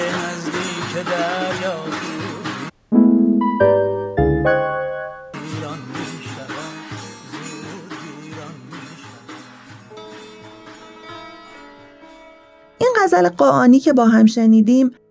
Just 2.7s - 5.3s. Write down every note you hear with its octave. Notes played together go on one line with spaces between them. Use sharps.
G#3 A3 B3 E4
B5
G#2 G4 B4 D5 A#5 G6
C#2 D3 E4 G#4 F5 A6
C5 D#5 G5 C#6 F#6 G#6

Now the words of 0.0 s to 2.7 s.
نزدیک دریا زود